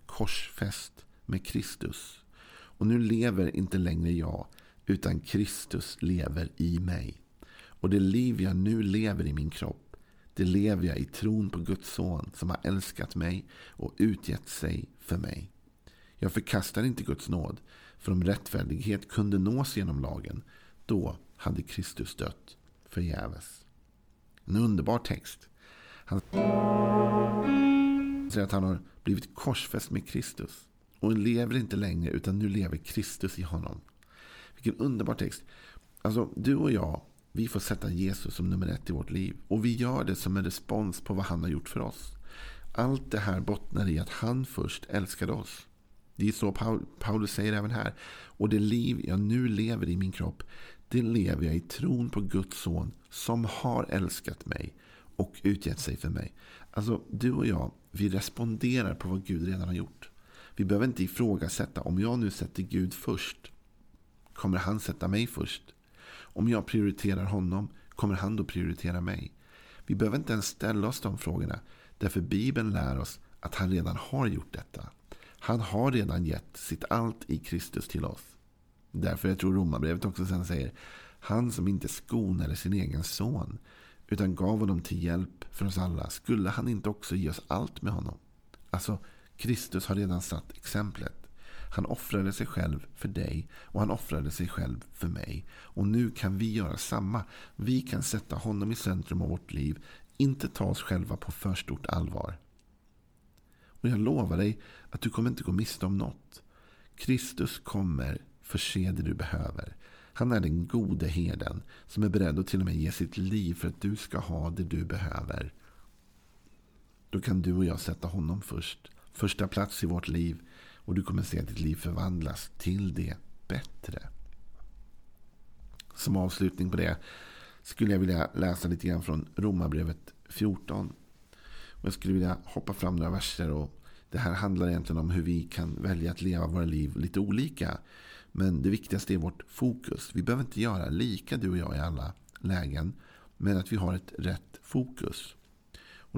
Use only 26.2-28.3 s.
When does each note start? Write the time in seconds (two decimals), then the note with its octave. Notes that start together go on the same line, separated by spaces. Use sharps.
26.33 A#2 G3 G#3 B3 E4
27.42 C#4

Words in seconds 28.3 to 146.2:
säger att han har blivit korsfäst med Kristus. Och lever inte längre utan nu lever Kristus i honom. Vilken underbar text. Alltså du och jag, vi får sätta Jesus som nummer ett i vårt liv. Och vi gör det som en respons på vad han har gjort för oss. Allt det här bottnar i att han först älskade oss. Det är så Paulus säger även här. Och det liv jag nu lever i min kropp, det lever jag i tron på Guds son som har älskat mig och utgett sig för mig. Alltså du och jag, vi responderar på vad Gud redan har gjort. Vi behöver inte ifrågasätta om jag nu sätter Gud först. Kommer han sätta mig först? Om jag prioriterar honom, kommer han då prioritera mig? Vi behöver inte ens ställa oss de frågorna. Därför Bibeln lär oss att han redan har gjort detta. Han har redan gett sitt allt i Kristus till oss. Därför jag tror Romarbrevet också sen säger han som inte skonade sin egen son utan gav honom till hjälp för oss alla skulle han inte också ge oss allt med honom. Alltså Kristus har redan satt exemplet. Han offrade sig själv för dig och han offrade sig själv för mig. Och nu kan vi göra samma. Vi kan sätta honom i centrum av vårt liv. Inte ta oss själva på för stort allvar. Och jag lovar dig att du kommer inte gå miste om något. Kristus kommer förse det du behöver. Han är den gode herden som är beredd att till och med ge sitt liv för att du ska ha det du behöver. Då kan du och jag sätta honom först. Första plats i vårt liv. Och du kommer se att ditt liv förvandlas till det bättre. Som avslutning på det skulle jag vilja läsa lite grann från Romarbrevet 14. Och jag skulle vilja hoppa fram några verser. och Det här handlar egentligen om hur vi kan välja att leva våra liv lite olika. Men det viktigaste är vårt fokus. Vi behöver inte göra lika du och jag i alla lägen. Men att vi har ett rätt fokus. Och